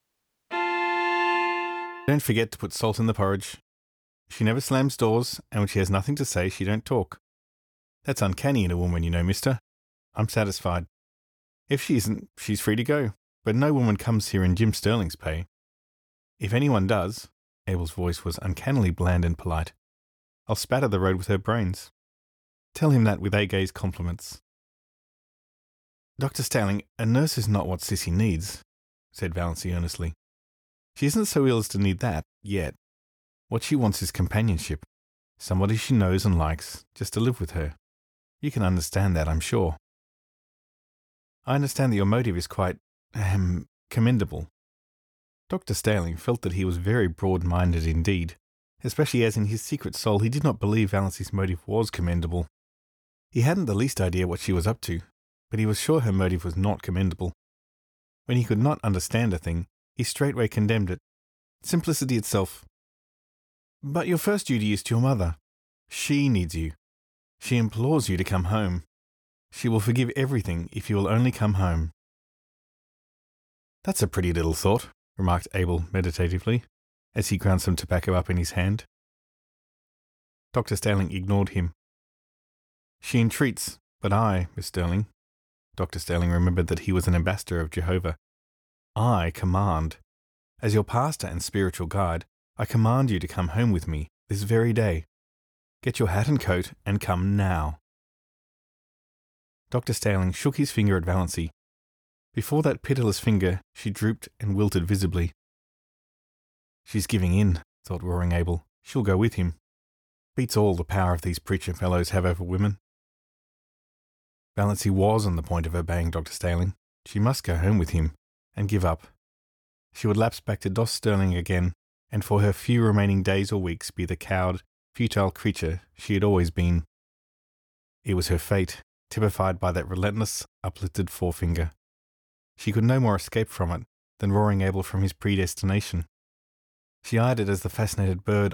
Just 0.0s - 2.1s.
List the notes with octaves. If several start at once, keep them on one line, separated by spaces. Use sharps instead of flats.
F4 A5